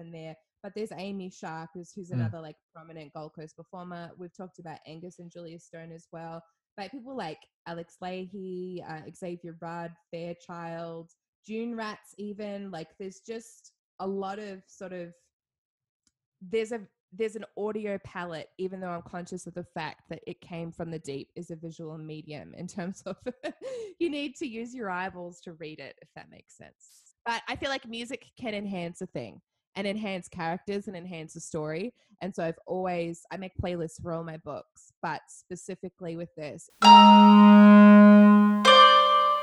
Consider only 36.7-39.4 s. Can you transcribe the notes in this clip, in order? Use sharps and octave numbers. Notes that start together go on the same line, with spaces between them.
G#3 A#5 E6
C5 D5